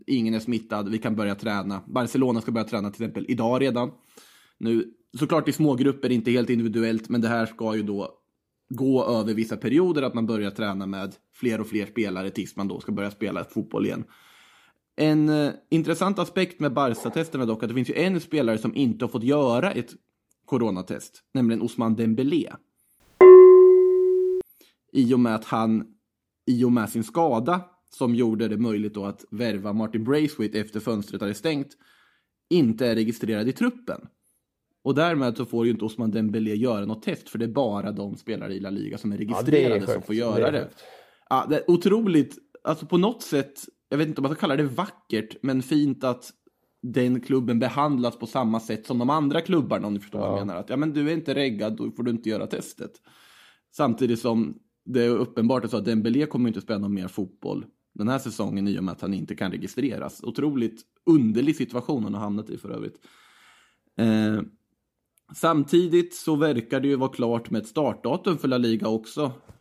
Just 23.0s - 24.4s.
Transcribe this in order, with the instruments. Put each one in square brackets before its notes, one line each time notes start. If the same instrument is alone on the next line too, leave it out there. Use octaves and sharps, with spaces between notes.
[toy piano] F#4